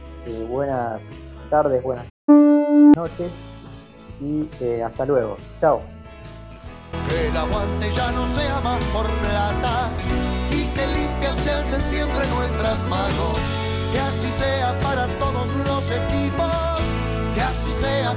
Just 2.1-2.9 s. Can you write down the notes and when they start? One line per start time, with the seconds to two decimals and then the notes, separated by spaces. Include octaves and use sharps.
2.28 D4